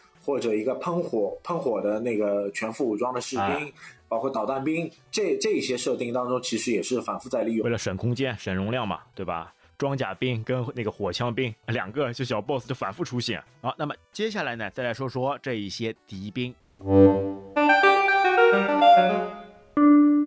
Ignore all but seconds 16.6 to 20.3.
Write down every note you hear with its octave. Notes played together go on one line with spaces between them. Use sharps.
G2
D4
G5
G4
G4
G5
F#4
A#4
G3
D4
F5
F#3
G#3
D4